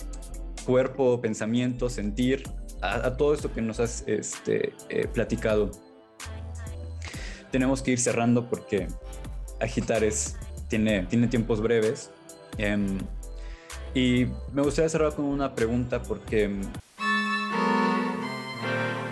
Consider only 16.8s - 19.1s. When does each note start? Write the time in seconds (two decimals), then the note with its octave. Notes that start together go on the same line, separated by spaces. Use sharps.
16.99 G#3 C#6 E6 A6
17.49 F#3 G#3 B3 F#4 A4 A#4
18.19 C3 C6
18.58 A#2 D#3 G3 A3 C4